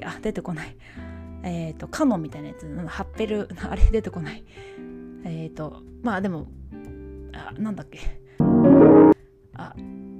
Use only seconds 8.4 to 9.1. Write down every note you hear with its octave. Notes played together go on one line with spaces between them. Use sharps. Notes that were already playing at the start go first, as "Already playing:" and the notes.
Already playing: F#2 D#3 F#3 A#3
F#2 F#3 C#4 D#4
A#4
G#4